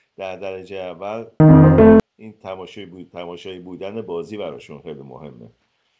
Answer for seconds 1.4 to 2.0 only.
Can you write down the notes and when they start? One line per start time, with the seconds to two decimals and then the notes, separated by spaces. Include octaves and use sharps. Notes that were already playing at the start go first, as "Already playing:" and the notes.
Already playing: D#3
1.49 F2
1.63 C4
1.78 A3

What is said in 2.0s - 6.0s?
این تماشایی بود تماشایی بودن بازی براشون خیلی مهمه.